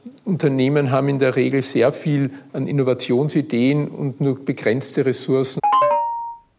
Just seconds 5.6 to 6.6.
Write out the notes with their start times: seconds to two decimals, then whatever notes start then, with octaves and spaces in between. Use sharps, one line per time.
5.64 G#5
5.73 C6
5.82 D5
5.91 A#5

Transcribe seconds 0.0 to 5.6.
Unternehmen haben in der Regel sehr viel an Innovationsideen und nur begrenzte Ressourcen.